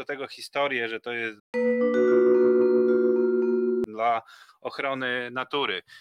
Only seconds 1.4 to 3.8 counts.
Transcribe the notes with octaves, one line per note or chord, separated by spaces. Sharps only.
A#3 B4
D4
F#4
F4
A#3
A#3
F4
A#3
A#3